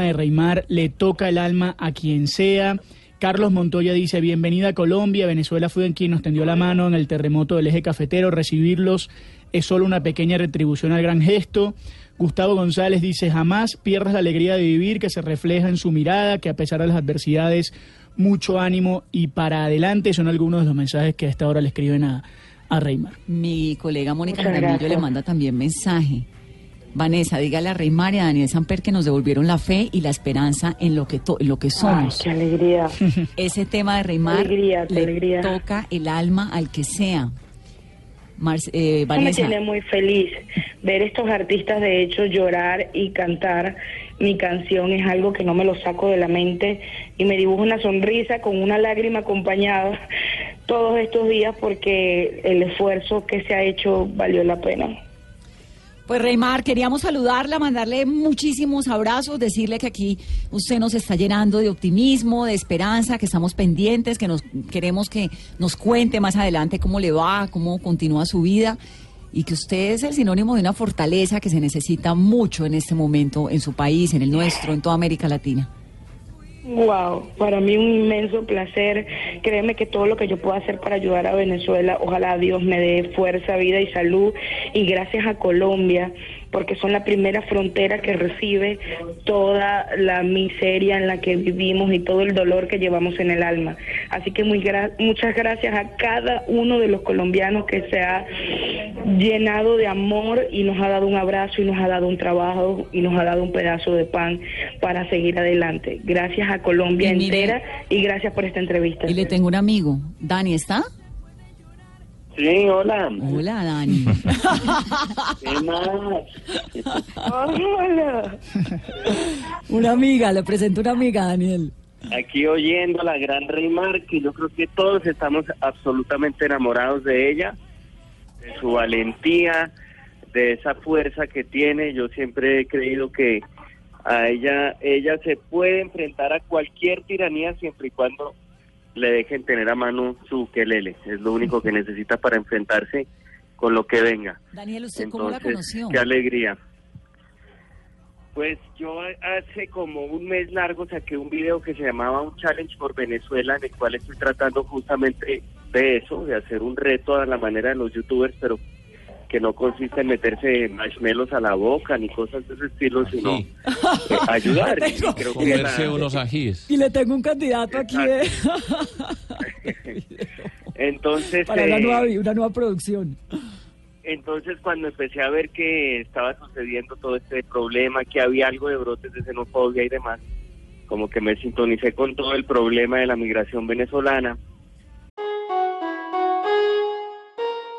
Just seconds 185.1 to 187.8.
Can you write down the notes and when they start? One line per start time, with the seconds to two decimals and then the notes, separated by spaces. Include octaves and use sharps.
185.18 G#4
185.49 F#4
185.81 E4
186.13 F#4
186.44 G#4
187.38 A#4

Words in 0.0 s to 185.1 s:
de Reymar le toca el alma a quien sea. Carlos Montoya dice, bienvenida a Colombia, Venezuela fue en quien nos tendió la mano en el terremoto del eje cafetero, recibirlos es solo una pequeña retribución al gran gesto. Gustavo González dice, jamás pierdas la alegría de vivir que se refleja en su mirada, que a pesar de las adversidades, mucho ánimo y para adelante son algunos de los mensajes que a esta hora le escriben a, a Reymar. Mi colega Mónica Jaramillo le manda también mensaje. Vanessa, dígale a Reymar y a Daniel Samper que nos devolvieron la fe y la esperanza en lo que, to- en lo que Ay, somos. qué alegría. Ese tema de Alegría, le alegría. toca el alma al que sea. Marce- eh, Eso me Vanessa, tiene muy feliz. Ver estos artistas de hecho llorar y cantar mi canción es algo que no me lo saco de la mente y me dibuja una sonrisa con una lágrima acompañada todos estos días porque el esfuerzo que se ha hecho valió la pena. Pues Reymar, queríamos saludarla, mandarle muchísimos abrazos, decirle que aquí usted nos está llenando de optimismo, de esperanza, que estamos pendientes, que nos queremos que nos cuente más adelante cómo le va, cómo continúa su vida y que usted es el sinónimo de una fortaleza que se necesita mucho en este momento en su país, en el nuestro, en toda América Latina. Wow, para mí un inmenso placer. Créeme que todo lo que yo pueda hacer para ayudar a Venezuela, ojalá Dios me dé fuerza, vida y salud. Y gracias a Colombia, porque son la primera frontera que recibe toda la miseria en la que vivimos y todo el dolor que llevamos en el alma. Así que muy gra- muchas gracias a cada uno de los colombianos que se ha llenado de amor y nos ha dado un abrazo y nos ha dado un trabajo y nos ha dado un pedazo de pan para seguir adelante. Gracias a Colombia Y mire- entera y gracias por esta entrevista. Y le tengo un amigo, Dani, ¿está? Sí, hola. Hola, Dani. ¿Qué más? Hola. una amiga, le presento una amiga, Daniel. Aquí oyendo a la gran Reymar, que yo creo que todos estamos absolutamente enamorados de ella, de su valentía, de esa fuerza que tiene. Yo siempre he creído que a ella, ella se puede enfrentar a cualquier tiranía siempre y cuando le dejen tener a mano su quelele. Es lo único que necesita para enfrentarse con lo que venga. Daniel, ¿usted cómo la conoció? Qué alegría. Pues yo hace como un mes largo saqué un video que se llamaba Un Challenge por Venezuela, en el cual estoy tratando justamente de eso, de hacer un reto a la manera de los youtubers, pero que no consiste en meterse marshmallows a la boca ni cosas de ese estilo, sino eh, ayudar. Y creo que Comerse la- unos ajís. Y le tengo un candidato aquí de- Entonces, para una eh, nueva, una nueva producción. Entonces, cuando empecé a ver que estaba sucediendo todo este problema, que había algo de brotes de xenofobia y demás, como que me sintonicé con todo el problema de la migración venezolana.